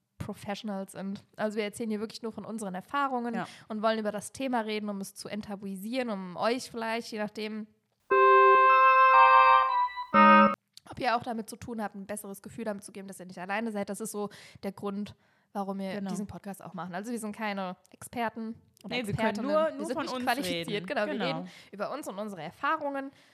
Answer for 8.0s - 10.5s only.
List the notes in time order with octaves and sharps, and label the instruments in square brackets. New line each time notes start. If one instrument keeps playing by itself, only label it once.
[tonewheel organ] G4 [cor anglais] C5
[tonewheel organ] E6
G5 A#5 D6
B5
[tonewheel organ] G#3 C#5 E6 [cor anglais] D#4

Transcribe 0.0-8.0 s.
Professionals sind. Also wir erzählen hier wirklich nur von unseren Erfahrungen Ja. und wollen über das Thema reden, um es zu enttabuisieren, um euch vielleicht, je nachdem,